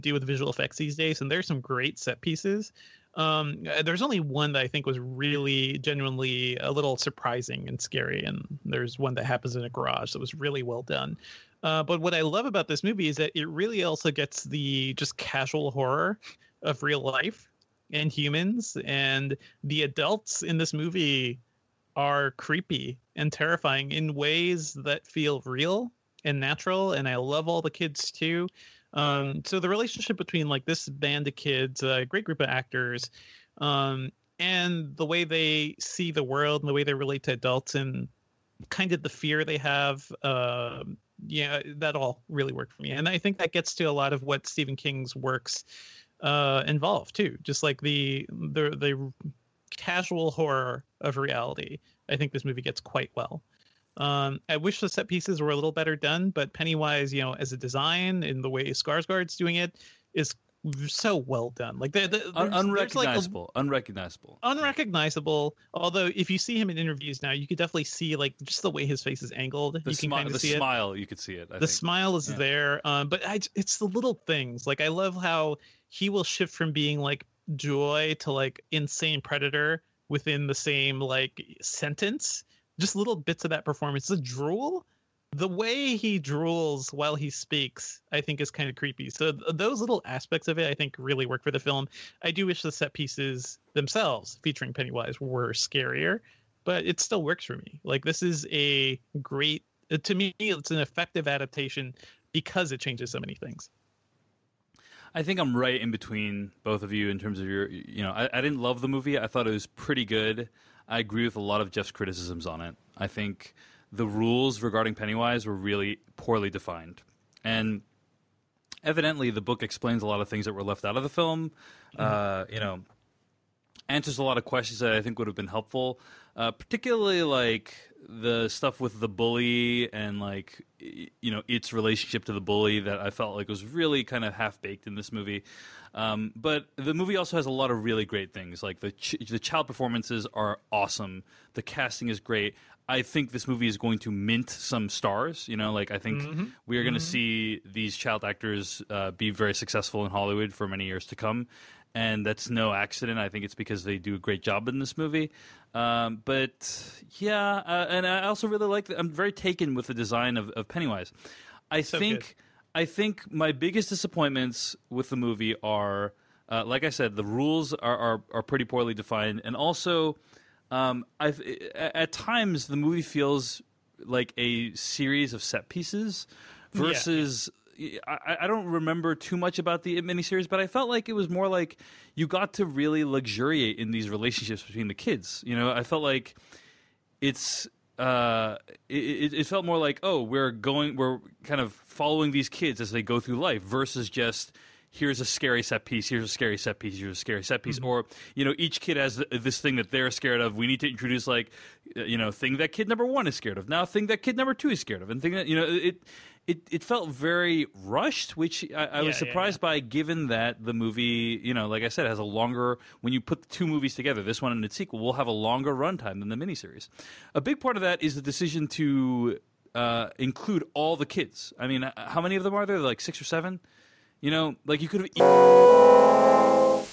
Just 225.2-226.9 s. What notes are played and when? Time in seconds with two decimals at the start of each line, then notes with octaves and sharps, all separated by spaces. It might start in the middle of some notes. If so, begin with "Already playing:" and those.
Already playing: C#3 F#3 B3 B4
225.67 A2 E3 G#3 C4
226.24 C5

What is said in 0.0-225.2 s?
do with visual effects these days. And there's some great set pieces. Um, there's only one that I think was really genuinely a little surprising and scary, and there's one that happens in a garage that was really well done. Uh, but what I love about this movie is that it really also gets the just casual horror of real life and humans, and the adults in this movie are creepy and terrifying in ways that feel real and natural. And I love all the kids too. Um, so the relationship between like this band of kids, a great group of actors, um, and the way they see the world and the way they relate to adults and kind of the fear they have, um, yeah, that all really worked for me. And I think that gets to a lot of what Stephen King's works uh, involve too. Just like the the the casual horror of reality. I think this movie gets quite well. Um, I wish the set pieces were a little better done, but Pennywise, you know, as a design and the way Skarsgård's doing it is so well done. Like the, the, Un- there's like a- unrecognizable. unrecognizable. unrecognizable. Although if you see him in interviews now, you could definitely see like just the way his face is angled. The, you can smi- kind of the it smile, you could see it. I the think. smile is Yeah. there um, but I, it's the little things like i love how he will shift from being like joy to like insane predator within the same like sentence. Just little bits of that performance. The drool the way he drools while he speaks i think is kind of creepy. So th- those little aspects of it i think really work for the film. I do wish the set pieces themselves featuring pennywise were scarier but it still works for me. Like this is a great to me it's an effective adaptation because it changes so many things I think I'm right in between both of you in terms of your. You know, I, I didn't love the movie. I thought it was pretty good. I agree with a lot of Jeff's criticisms on it. I think the rules regarding Pennywise were really poorly defined, and evidently the book explains a lot of things that were left out of the film. Uh, you know, answers a lot of questions that I think would have been helpful, uh, particularly like the stuff with the bully and like you know its relationship to the bully that I felt like was really kind of half baked in this movie. Um, but the movie also has a lot of really great things. Like the ch- the child performances are awesome. The casting is great. I think this movie is going to mint some stars. You know, like I think Mhm. we are going to Mhm. see these child actors uh, be very successful in Hollywood for many years to come. And that's no accident. I think it's because they do a great job in this movie. Um, but yeah, uh, and I also really like. The, I'm very taken with the design of, of Pennywise. I So think. good. I think my biggest disappointments with the movie are, uh, like I said, the rules are, are, are pretty poorly defined, and also, um, I've at times the movie feels like a series of set pieces versus I, I don't remember too much about the miniseries, but I felt like it was more like you got to really luxuriate in these relationships between the kids. You know, I felt like it's uh, it, it felt more like oh we're going we're kind of following these kids as they go through life versus just here's a scary set piece, here's a scary set piece, here's a scary set piece, Mm-hmm. or you know each kid has this thing that they're scared of. We need to introduce like uh, you know thing that kid number one is scared of, now thing that kid number two is scared of, and thing that you know it it it felt very rushed, which I, I was Yeah, yeah, surprised by given that the movie you know like I said has a longer when you put the two movies together, this one and its sequel will have a longer runtime than the miniseries. A big part of that is the decision to uh, include all the kids. I mean, uh, how many of them are there? Like six or seven. You know, like you could have a